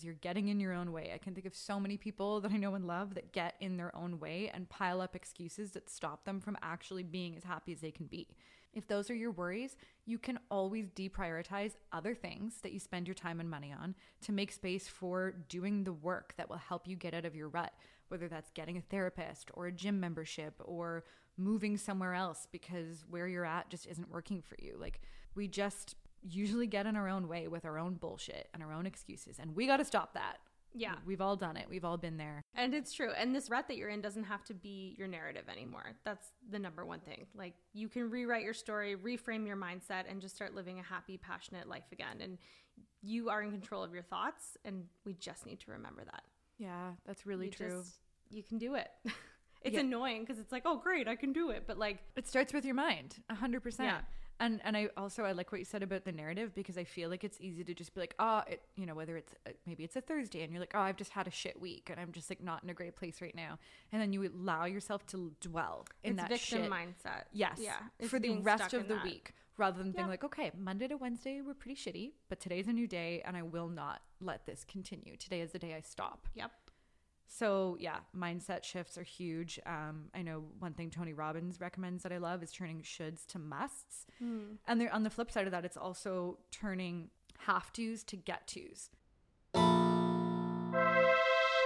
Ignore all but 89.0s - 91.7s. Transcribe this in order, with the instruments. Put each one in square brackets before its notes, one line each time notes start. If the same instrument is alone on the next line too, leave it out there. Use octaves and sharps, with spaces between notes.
[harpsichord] A#1 A3 B5
[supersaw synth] C5 E5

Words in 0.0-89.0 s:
You're getting in your own way. I can think of so many people that I know and love that get in their own way and pile up excuses that stop them from actually being as happy as they can be. If those are your worries, you can always deprioritize other things that you spend your time and money on to make space for doing the work that will help you get out of your rut, whether that's getting a therapist or a gym membership or moving somewhere else because where you're at just isn't working for you. Like, we just usually get in our own way with our own bullshit and our own excuses. And we got to stop that. Yeah. We've all done it. We've all been there. And it's true. And this rut that you're in doesn't have to be your narrative anymore. That's the number one thing. Like you can rewrite your story, reframe your mindset, and just start living a happy, passionate life again. And you are in control of your thoughts. And we just need to remember that. Yeah, that's really you true. Just, you can do it. it's yeah. annoying because it's like, oh, great, I can do it. But like, it starts with your mind, 100%. Yeah. And and I also I like what you said about the narrative because I feel like it's easy to just be like, oh, it, you know, whether it's uh, maybe it's a Thursday and you're like, oh, I've just had a shit week and I'm just like not in a great place right now, and then you allow yourself to dwell in it's that victim shit. mindset. Yes, yeah, for the rest of the that. week, rather than being like, okay, Monday to Wednesday were pretty shitty, but today's a new day and I will not let this continue. Today is the day I stop. Yep. So yeah, mindset shifts are huge. Um, I know one thing Tony Robbins recommends that I love is turning shoulds to musts, mm. and on the flip side of that, it's also turning have tos to get tos.